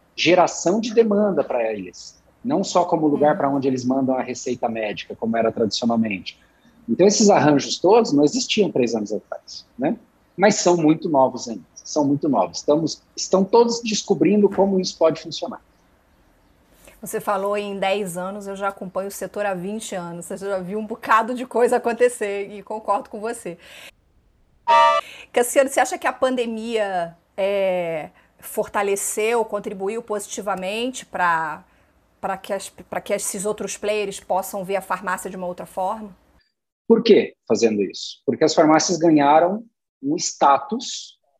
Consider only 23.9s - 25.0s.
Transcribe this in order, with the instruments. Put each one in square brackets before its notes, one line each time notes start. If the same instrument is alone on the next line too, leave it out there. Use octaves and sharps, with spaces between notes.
[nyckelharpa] D5 E5 [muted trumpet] A#5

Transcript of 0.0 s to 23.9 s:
geração de demanda para eles, não só como lugar para onde eles mandam a receita médica, como era tradicionalmente. Então, esses arranjos todos não existiam três anos atrás, né? Mas são muito novos ainda, são muito novos. Estamos, estão todos descobrindo como isso pode funcionar. Você falou em 10 anos, eu já acompanho o setor há 20 anos. Você já viu um bocado de coisa acontecer e concordo com você.